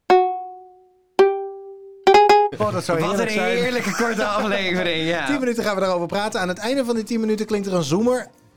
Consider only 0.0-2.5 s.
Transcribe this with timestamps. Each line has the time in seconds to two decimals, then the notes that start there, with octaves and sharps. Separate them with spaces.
0.10 F#4
1.19 G4
2.07 G4
2.14 G#4
2.29 G#4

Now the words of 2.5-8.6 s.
Oh, dat zou Wat een heerlijk zijn. heerlijke korte aflevering, ja. 10 minuten gaan we daarover praten. Aan het einde van die 10 minuten klinkt er een zoomer.